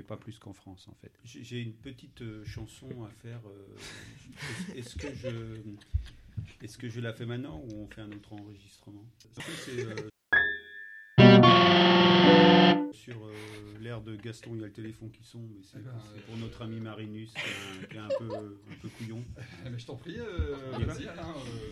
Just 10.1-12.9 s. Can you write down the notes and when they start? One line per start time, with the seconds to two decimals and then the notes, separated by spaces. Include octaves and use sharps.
10.33 G#6 A6
11.19 B2 G3 A#3
11.43 F#3 F4 C#6
12.23 D4 B4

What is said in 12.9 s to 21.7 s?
sur euh, l'air de Gaston, il y a le téléphone qui sonne, mais c'est Eh ben, c'est pour notre ami Marinus qui est un, qui est un peu, un peu couillon. Eh ben, je t'en prie, euh, vas-y Alain. euh,